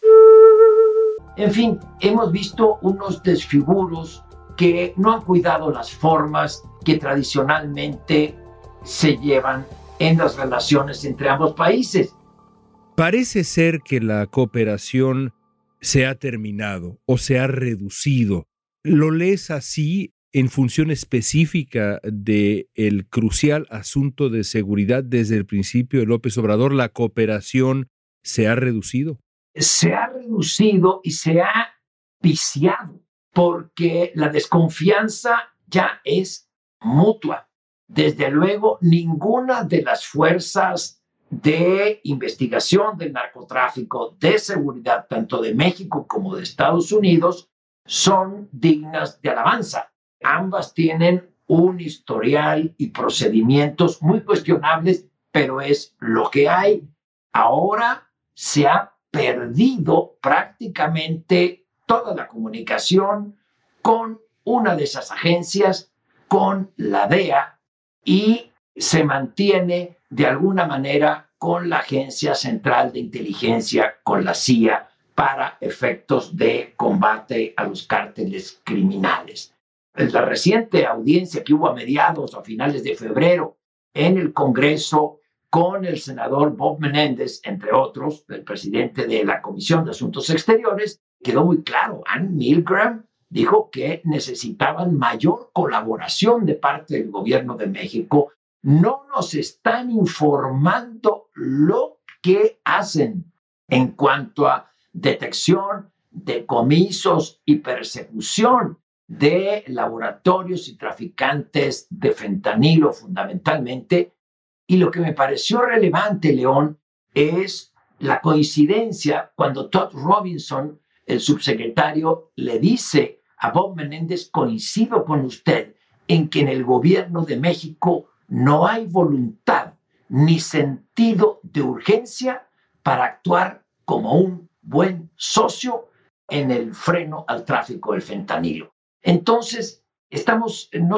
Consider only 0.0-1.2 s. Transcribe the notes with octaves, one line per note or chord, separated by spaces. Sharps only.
A4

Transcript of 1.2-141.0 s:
en fin, hemos visto unos desfiguros que no han cuidado las formas que tradicionalmente se llevan en las relaciones entre ambos países. Parece ser que la cooperación se ha terminado o se ha reducido. ¿Lo lees así en función específica del el crucial asunto de seguridad desde el principio de López Obrador? ¿La cooperación se ha reducido? Se ha reducido y se ha viciado porque la desconfianza ya es mutua. Desde luego, ninguna de las fuerzas de investigación del narcotráfico, de seguridad, tanto de México como de Estados Unidos, son dignas de alabanza. Ambas tienen un historial y procedimientos muy cuestionables, pero es lo que hay. Ahora se ha perdido prácticamente toda la comunicación con una de esas agencias, con la DEA, y se mantiene de alguna manera con la Agencia Central de Inteligencia, con la CIA, para efectos de combate a los cárteles criminales. la reciente audiencia que hubo a mediados o finales de febrero en el Congreso con el senador Bob Menéndez, entre otros, el presidente de la Comisión de Asuntos Exteriores, quedó muy claro. Ann Milgram dijo que necesitaban mayor colaboración de parte del gobierno de México. No nos están informando lo que hacen en cuanto a detección, decomisos y persecución de laboratorios y traficantes de fentanilo fundamentalmente. Y lo que me pareció relevante, León, es la coincidencia cuando Todd Robinson, el subsecretario, le dice a Bob Menéndez, coincido con usted en que en el gobierno de México no hay voluntad ni sentido de urgencia para actuar como un buen socio en el freno al tráfico del fentanilo. Entonces, estamos no